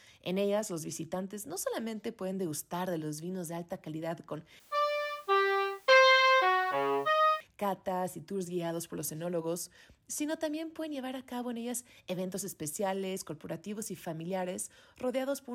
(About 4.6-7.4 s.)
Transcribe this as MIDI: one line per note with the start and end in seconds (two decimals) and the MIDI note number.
4.73 5.13 74
5.29 5.70 67
5.88 6.39 72
6.41 6.69 66
6.72 6.99 49
7.06 7.34 75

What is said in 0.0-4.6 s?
En ellas, los visitantes no solamente pueden degustar de los vinos de alta calidad con